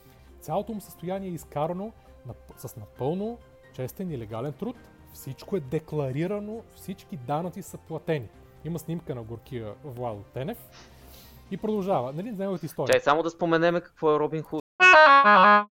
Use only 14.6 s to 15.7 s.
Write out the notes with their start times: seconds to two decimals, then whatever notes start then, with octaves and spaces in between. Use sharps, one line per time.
14.81 F#4
14.94 D#4
15.07 C#4
15.25 G#3
15.36 F#3
15.44 G#3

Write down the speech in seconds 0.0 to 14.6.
Цялото му състояние е изкарано с напълно честен и легален труд. Всичко е декларирано, всички данъци са платени. Има снимка на горкия Владо Тенев. И продължава. Нали, неговата история. Чай, само да споменеме какво е Робин Худ.